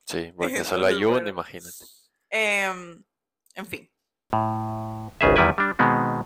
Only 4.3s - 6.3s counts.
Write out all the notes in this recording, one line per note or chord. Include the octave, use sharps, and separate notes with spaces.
A2
G#1 C#2 C#3 G#4 E5
E2 D#3 G3 E4 B4 G#5
G3 D4
B2 D#3 G#3 B3 C4